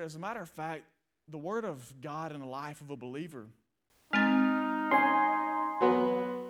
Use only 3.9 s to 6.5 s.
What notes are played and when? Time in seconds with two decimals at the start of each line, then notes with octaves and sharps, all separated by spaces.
4.13 G#3 C4 D#4 F6 A6
4.91 C#4 G#5 C6
5.81 F#3 B3 B4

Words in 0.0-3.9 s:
As a matter of fact, the word of God in the life of a believer